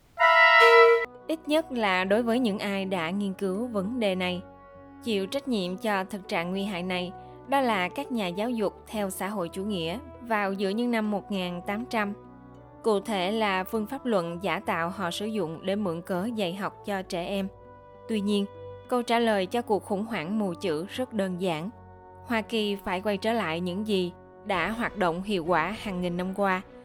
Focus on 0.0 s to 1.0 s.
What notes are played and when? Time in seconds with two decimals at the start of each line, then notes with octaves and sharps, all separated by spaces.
0.20 E5 F5 A#5 B5
0.60 A#4